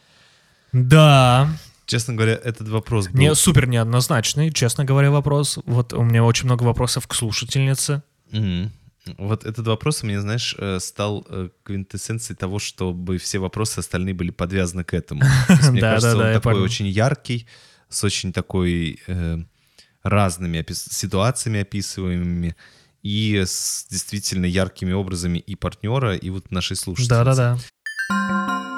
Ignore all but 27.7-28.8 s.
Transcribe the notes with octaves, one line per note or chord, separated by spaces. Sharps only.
A6
G6
G3 C6 F6
G3
C4 C6 F6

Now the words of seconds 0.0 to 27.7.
Да, Честно говоря, этот вопрос был... не, супер неоднозначный, честно говоря, вопрос. Вот у меня очень много вопросов к слушательнице. Мгм. Вот этот вопрос у меня, знаешь, э, стал э, квинтэссенцией того, чтобы все вопросы остальные были подвязаны к этому. То есть, Мне кажется, он такой очень яркий, с очень такой э, разными ситуациями описываемыми и с действительно яркими образами и партнера, и вот нашей слушательницы. Да-да-да.